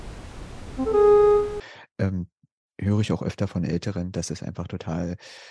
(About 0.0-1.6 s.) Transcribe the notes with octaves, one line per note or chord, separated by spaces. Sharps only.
C4
A4
G#4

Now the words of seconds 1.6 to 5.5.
Ähm, höre ich auch öfter von Älteren, dass es einfach total,